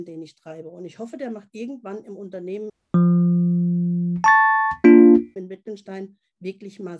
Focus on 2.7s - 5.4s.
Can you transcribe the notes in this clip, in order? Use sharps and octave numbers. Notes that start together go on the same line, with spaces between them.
F3
A5 C#6 A6
A#3 D4 F4